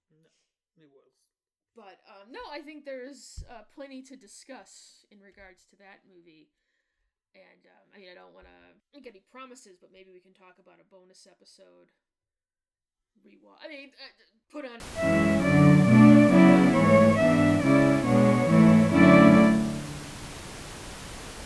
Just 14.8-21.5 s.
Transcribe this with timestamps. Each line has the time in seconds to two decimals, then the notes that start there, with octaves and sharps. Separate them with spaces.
15.00 F#2 E3 G#3 C#4 E4 E5
15.43 F#2 D3 F#3 D5
15.87 B2 A3 D4 D5
16.31 C#3 F#3 B3 E4
16.74 G#2 E3 A3 C#5
17.18 G#2 E3 B3 D4 E5
17.62 C#3 G#3 C#4 E4 D5
18.06 B2 G#3 B3 D4 C#5
18.49 G#2 E3 A3 E4
18.93 F#2 D3 A3 C#4 E4 D5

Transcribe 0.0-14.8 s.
No, it was. But um, no, I think there's uh, plenty to discuss in regards to that movie. And um, I mean, I don't want to make any promises, but maybe we can talk about a bonus episode. Rewatch. I mean, uh, put on